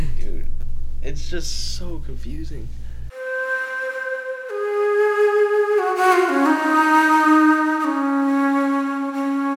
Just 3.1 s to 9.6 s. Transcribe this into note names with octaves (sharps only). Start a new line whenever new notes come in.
C5
C5
G#4
F#4
F#4
F4
C#4
D#4
D#4
C#4
C#4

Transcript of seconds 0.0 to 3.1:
dude. It's just so confusing.